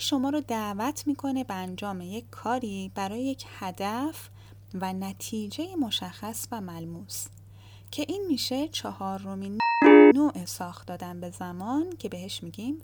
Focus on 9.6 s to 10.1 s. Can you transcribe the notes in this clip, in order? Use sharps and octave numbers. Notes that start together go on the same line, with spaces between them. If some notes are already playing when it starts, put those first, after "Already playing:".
Already playing: A#5
D4 F4 G#4